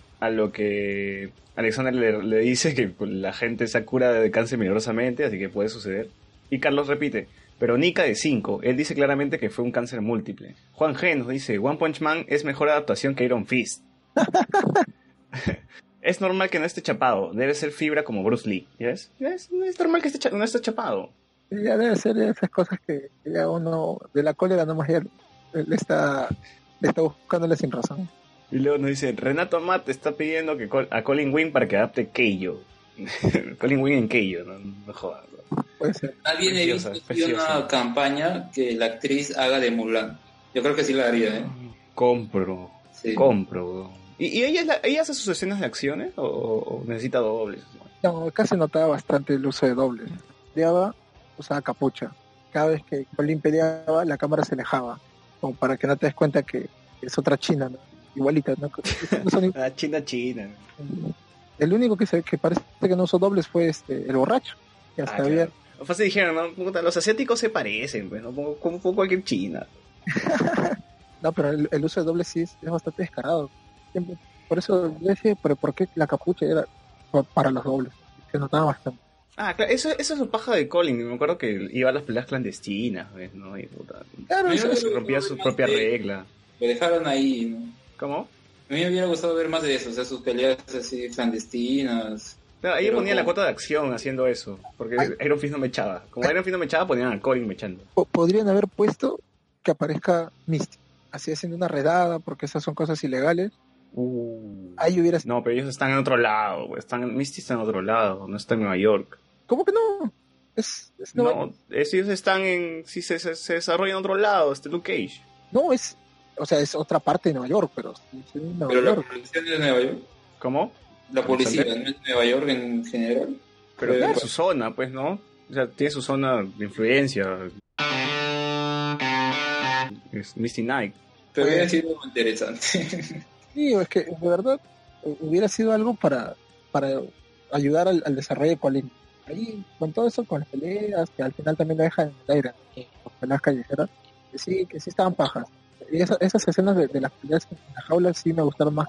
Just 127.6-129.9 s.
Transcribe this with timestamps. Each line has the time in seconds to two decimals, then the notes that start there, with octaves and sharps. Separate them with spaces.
127.80 D3
127.91 C3
128.04 D3
129.01 C3
129.32 D3
129.62 C3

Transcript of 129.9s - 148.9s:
Es Misty Knight. Pero Oye. hubiera sido interesante. Sí, es que de verdad eh, hubiera sido algo para, para ayudar al, al desarrollo de Colin. Ahí, con todo eso, con las peleas, que al final también lo dejan en el aire, ¿no? con peleas callejeras, que sí, que sí estaban pajas. Y esa- esas escenas de, de las peleas en la jaula sí me gustaron más